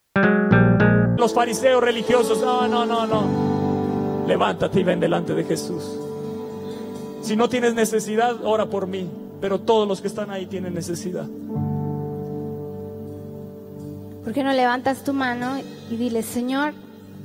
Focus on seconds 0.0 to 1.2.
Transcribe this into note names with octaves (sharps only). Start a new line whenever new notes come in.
G3
F#3 G#3
A#1 G3
A#1 G#3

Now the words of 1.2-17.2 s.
los fariseos religiosos. No, no, no, no. Levántate y ven delante de Jesús. Si no tienes necesidad, ora por mí. Pero todos los que están ahí tienen necesidad. ¿Por qué no levantas tu mano y dile, Señor,